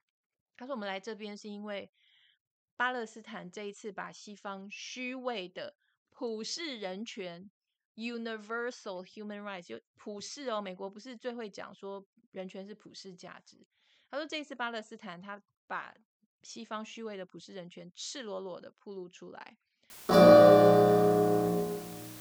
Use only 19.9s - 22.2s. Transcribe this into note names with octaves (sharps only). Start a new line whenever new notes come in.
A#1 G#2 D5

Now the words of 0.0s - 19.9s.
他说：“我们来这边是因为巴勒斯坦这一次把西方虚伪的普世人权 （universal human rights） 就普世哦，美国不是最会讲说人权是普世价值。他说这一次巴勒斯坦他把西方虚伪的普世人权赤裸裸的暴露出来，